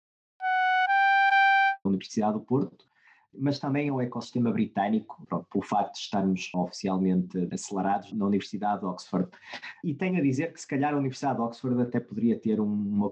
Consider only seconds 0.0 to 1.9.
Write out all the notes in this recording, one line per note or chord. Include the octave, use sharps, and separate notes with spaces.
F#5
G5
G5